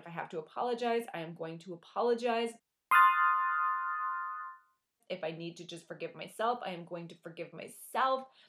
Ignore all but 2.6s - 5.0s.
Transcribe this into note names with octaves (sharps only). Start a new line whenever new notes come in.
C6 D#6 F6 F#6 A6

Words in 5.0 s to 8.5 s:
If I need to just forgive myself, I am going to forgive myself.